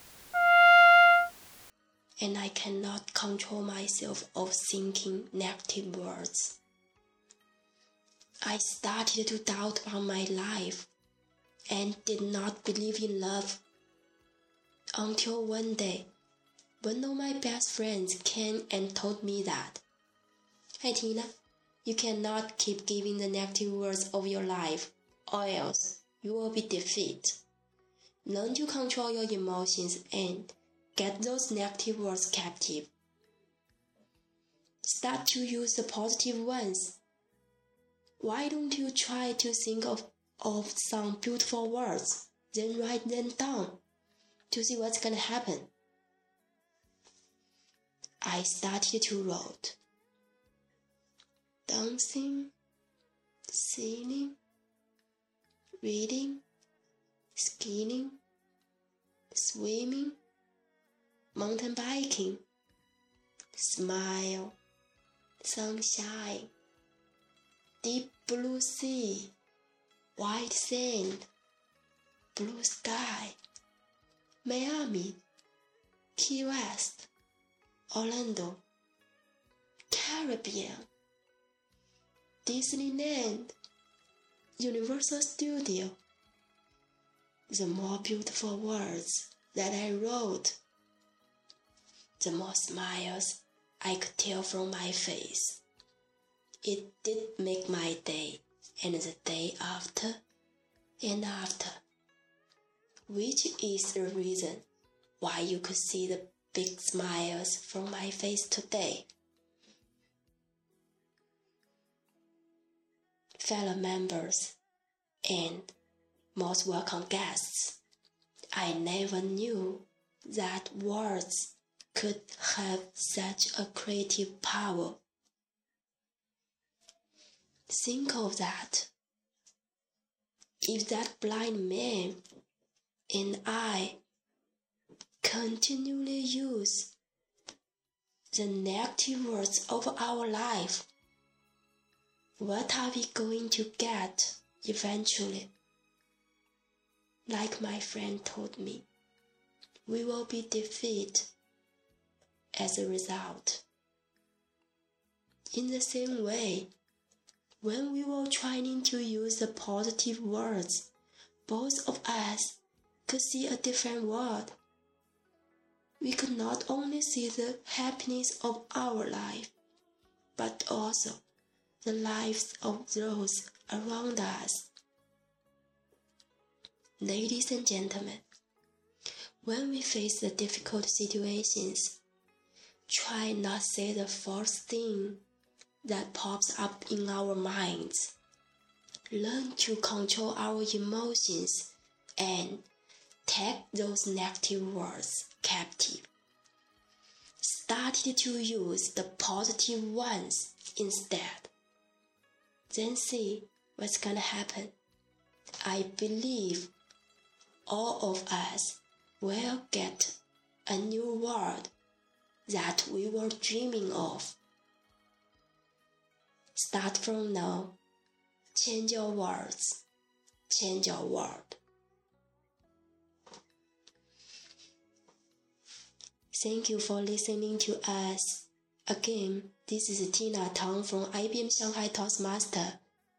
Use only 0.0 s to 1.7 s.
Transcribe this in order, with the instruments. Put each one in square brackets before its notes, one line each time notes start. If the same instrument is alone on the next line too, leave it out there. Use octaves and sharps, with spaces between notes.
[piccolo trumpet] F5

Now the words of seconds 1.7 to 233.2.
and I cannot control myself of thinking negative words. I started to doubt about my life and did not believe in love until one day one of my best friends came and told me that Hey Tina, you cannot keep giving the negative words of your life, or else you will be defeated. Learn to control your emotions and get those negative words captive. Start to use the positive ones. Why don't you try to think of, of some beautiful words, then write them down to see what's gonna happen? I started to write dancing, singing, reading, skiing, swimming, mountain biking, smile, sunshine, deep blue sea, white sand, blue sky, Miami, Key West, Orlando, Caribbean, Disneyland, Universal Studio. The more beautiful words that I wrote, the more smiles I could tell from my face. It did make my day and the day after and after, which is the reason why you could see the big smiles from my face today. Fellow members and most welcome guests, I never knew that words could have such a creative power. Think of that. If that blind man and I continually use the negative words of our life, what are we going to get eventually? Like my friend told me, we will be defeated as a result. In the same way, when we were trying to use the positive words, both of us could see a different world. We could not only see the happiness of our life, but also the lives of those around us. Ladies and gentlemen, when we face the difficult situations, try not say the first thing that pops up in our minds. Learn to control our emotions and take those negative words captive. Start to use the positive ones instead. Then see what's gonna happen. I believe all of us will get a new world that we were dreaming of. Start from now. Change your words. Change your world. Thank you for listening to us. Again, this is Tina Tang from IBM Shanghai Toastmaster,